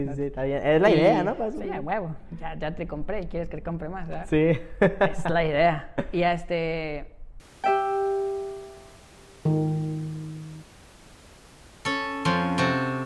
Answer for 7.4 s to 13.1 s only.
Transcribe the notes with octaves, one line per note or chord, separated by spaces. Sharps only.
G4 E5 G5
D#3
C#4 A4
F2 F3 C#4 C6
C3 F#4 A4